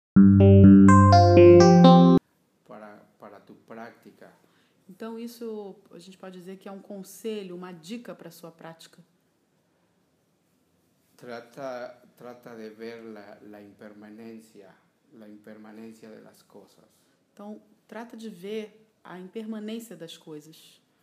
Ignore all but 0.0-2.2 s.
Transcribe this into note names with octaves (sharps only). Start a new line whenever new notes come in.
G2
G3
G2
C5
F4
F3
G4
C4